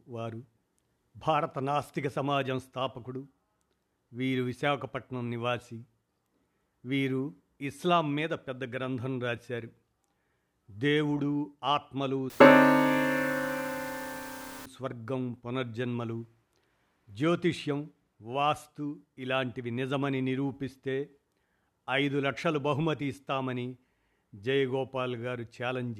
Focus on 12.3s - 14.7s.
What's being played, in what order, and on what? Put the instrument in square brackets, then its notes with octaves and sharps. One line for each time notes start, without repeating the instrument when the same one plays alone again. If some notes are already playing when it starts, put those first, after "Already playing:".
[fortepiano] D3 C4 D4 D#4 C#5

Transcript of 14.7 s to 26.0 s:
స్వర్గం పునర్జన్మలు జ్యోతిష్యం వాస్తు ఇలాంటివి నిజమని నిరూపిస్తే ఐదు లక్షలు బహుమతి ఇస్తామని జయగోపాల్ గారు ఛాలెంజ్